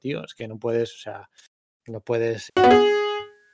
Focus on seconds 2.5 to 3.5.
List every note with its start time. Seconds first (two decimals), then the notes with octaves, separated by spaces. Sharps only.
2.57 F#4
2.64 B3
2.71 G#4